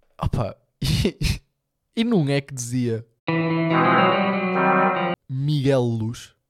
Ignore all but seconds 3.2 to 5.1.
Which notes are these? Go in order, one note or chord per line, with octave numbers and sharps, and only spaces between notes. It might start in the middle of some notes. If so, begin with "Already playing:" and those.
E3
E3
B2 E3 G#3 C4
F3
F#3
G3
F#3
D#3 G3 C4
F3